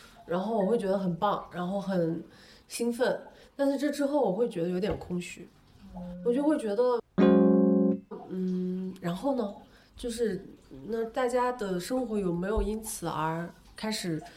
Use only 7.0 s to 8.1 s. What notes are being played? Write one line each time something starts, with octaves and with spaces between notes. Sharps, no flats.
F#3 G#3 C#4 F#4 C5